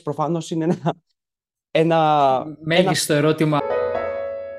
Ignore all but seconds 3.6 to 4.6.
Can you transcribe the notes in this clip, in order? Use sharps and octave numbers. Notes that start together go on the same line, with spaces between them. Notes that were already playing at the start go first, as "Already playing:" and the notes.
Already playing: G#4 A4 B4 C#5
B4 D#5
C#5 E5